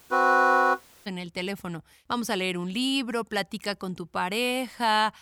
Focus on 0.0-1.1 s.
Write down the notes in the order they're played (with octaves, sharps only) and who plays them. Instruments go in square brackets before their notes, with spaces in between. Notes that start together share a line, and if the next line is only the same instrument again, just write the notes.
[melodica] C4 F#4 B4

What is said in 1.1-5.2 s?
en el teléfono. Vamos a leer un libro, platica con tu pareja,